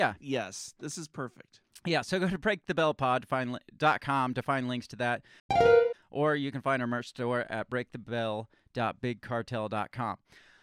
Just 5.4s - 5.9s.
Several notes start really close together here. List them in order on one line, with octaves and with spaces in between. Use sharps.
G5 F5 A#4 B4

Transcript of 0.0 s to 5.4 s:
Yeah. Yes. This is perfect. Yeah, so go to breakthebellpod to find li- dot com to find links to that,